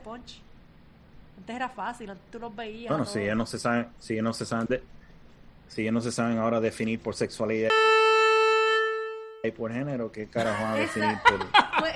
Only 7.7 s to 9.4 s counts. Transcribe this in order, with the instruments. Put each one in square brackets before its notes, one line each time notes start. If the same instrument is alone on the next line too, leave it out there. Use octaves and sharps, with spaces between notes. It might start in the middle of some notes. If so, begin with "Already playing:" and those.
Already playing: [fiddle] A4